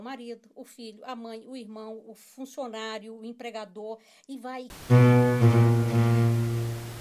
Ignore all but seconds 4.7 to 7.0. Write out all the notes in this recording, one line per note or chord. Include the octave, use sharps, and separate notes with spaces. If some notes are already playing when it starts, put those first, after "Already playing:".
B2
A#2
A#2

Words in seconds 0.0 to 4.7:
marido, o filho, a mãe, o irmão, o funcionário, o empregador e vai